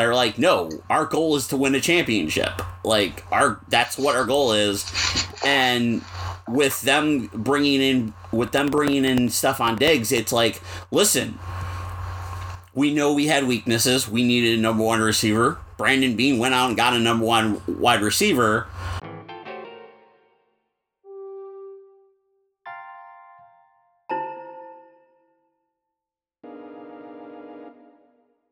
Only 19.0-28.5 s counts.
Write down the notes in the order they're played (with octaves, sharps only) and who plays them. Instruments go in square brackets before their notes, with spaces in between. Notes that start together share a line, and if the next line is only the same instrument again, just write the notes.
[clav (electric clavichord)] G#1 E3
F4 A4 G5
A3 F#4 G4 C5 C#5
A#4
[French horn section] G4
[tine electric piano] F5 G5 A#5 C6 A6
[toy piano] E4 C5 A5 A#5
[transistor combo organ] B3 D4 D#4 G#4 A#4 F5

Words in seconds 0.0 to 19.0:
They're like, no, our goal is to win a championship. Like our that's what our goal is. And with them bringing in with them bringing in Stefon Diggs, it's like, listen, we know we had weaknesses. We needed a number one receiver. Brandon Beane went out and got a number one wide receiver.